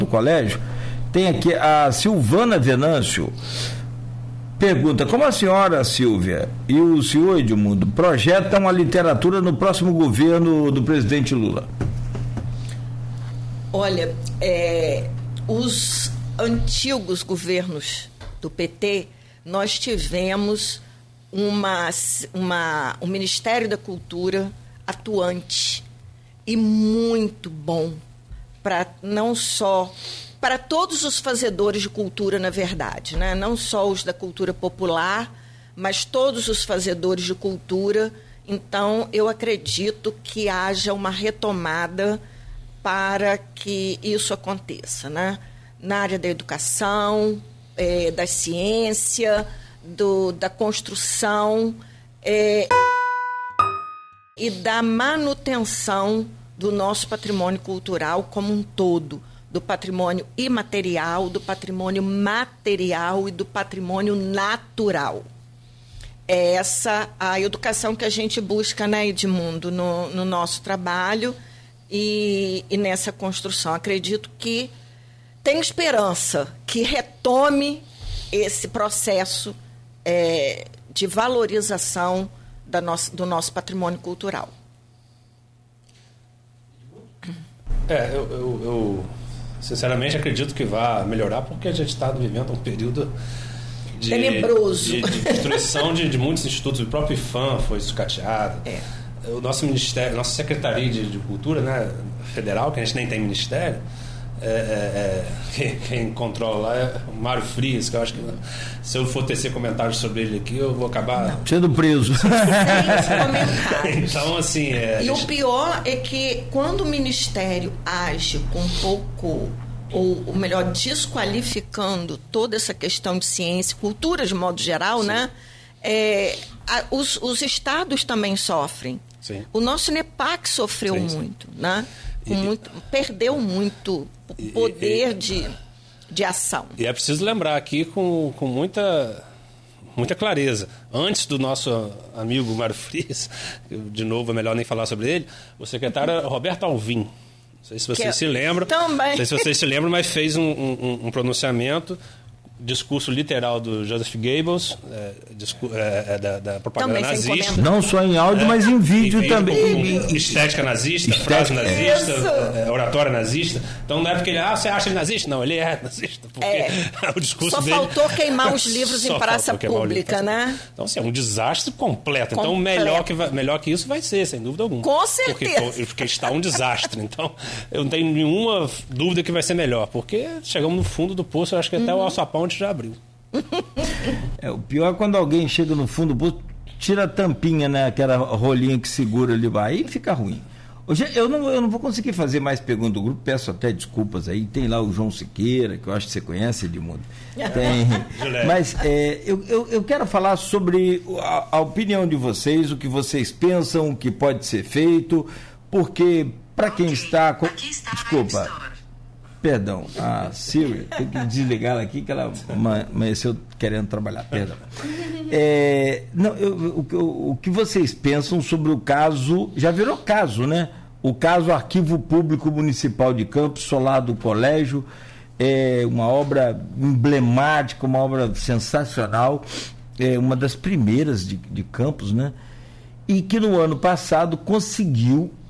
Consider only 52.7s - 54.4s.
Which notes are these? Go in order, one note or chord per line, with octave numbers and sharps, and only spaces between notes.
B4
D#6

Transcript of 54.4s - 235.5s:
e da manutenção do nosso patrimônio cultural como um todo, do patrimônio imaterial, do patrimônio material e do patrimônio natural. É essa a educação que a gente busca, né, Edmundo, no, no nosso trabalho e, e nessa construção. Acredito que tem esperança que retome esse processo é, de valorização da nossa, do nosso patrimônio cultural. É, eu, eu, eu sinceramente acredito que vai melhorar porque a gente está vivendo um período de, tenebroso de, de destruição de, de, muitos institutos. O próprio IFAM foi sucateado. É. O nosso ministério, nossa secretaria de, de cultura, né, federal, que a gente nem tem ministério, é, é, é, quem, quem, controla lá é o Mário Frias, que eu acho que se eu for tecer comentários sobre ele aqui, eu vou acabar. Sendo preso. então, assim. É, e gente... o pior é que quando o Ministério age com pouco ou, ou melhor, desqualificando toda essa questão de ciência e cultura de modo geral, Sim. né? É, a, os, os estados também sofrem. Sim. O nosso NEPAC sofreu sim, muito, sim. né? E, muito, perdeu muito poder e, de, de ação. E é preciso lembrar aqui com, com muita, muita clareza. Antes do nosso amigo Mário Frias, de novo é melhor nem falar sobre ele, o secretário Roberto Alvim. Não sei se vocês que se lembram. Também. Não sei se vocês se lembram, mas fez um, um, um pronunciamento discurso literal do Joseph Goebbels, é, é, é, da, da, propaganda também nazista. Não só em áudio, é, mas em vídeo e, também. Com, com estética nazista, estética. frase nazista, é, oratória nazista. Então não é porque ele, ah, você acha ele nazista? Não, ele é nazista. Porque é. o discurso só dele... faltou queimar os livros em praça pública, né? Então, assim, é um desastre completo. completo. Então, melhor que, melhor que isso vai ser, sem dúvida alguma. Com certeza. Porque, porque está um desastre. Então, eu não tenho nenhuma dúvida que vai ser melhor. Porque chegamos no fundo do poço, eu acho que até uhum. o alçapão ponte já abriu. é, o pior é quando alguém chega no fundo do poço, tira a tampinha, né? Aquela rolinha que segura ali, vai, aí fica ruim. Hoje eu não, eu não vou conseguir fazer mais perguntas do grupo, peço até desculpas aí. Tem lá o João Siqueira, que eu acho que você conhece, Edmundo. Tem. Mas é, eu, eu, eu, quero falar sobre a, a, opinião de vocês, o que vocês pensam, o que pode ser feito, porque para quem está. Com... Desculpa. Perdão, a Siri, tem que desligar ela aqui que ela amanheceu querendo trabalhar. Perdão. É, não, eu, o, o que vocês pensam sobre o caso, já virou caso, né? O caso Arquivo Público Municipal de Campos, Solar do Colégio, é uma obra emblemática, uma obra sensacional, é uma das primeiras de, de Campos, né? E que no ano passado conseguiu